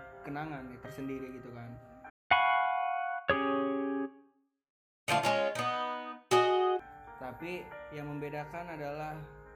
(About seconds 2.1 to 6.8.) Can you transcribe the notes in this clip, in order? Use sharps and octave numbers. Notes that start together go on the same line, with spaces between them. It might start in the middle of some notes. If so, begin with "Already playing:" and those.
F5 F#5 G#5 B5 C#6
C#4 G4 G#4 C#5
D3 F3 A3 F4
G#3 C#4 F4
B3 D#4
F#4 G#4 D#5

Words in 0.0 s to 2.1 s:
kenangan ya, tersendiri gitu kan.